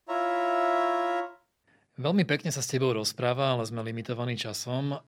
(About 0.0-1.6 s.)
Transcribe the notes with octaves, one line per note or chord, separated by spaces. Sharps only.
E4 F4 C#5 E5 A#5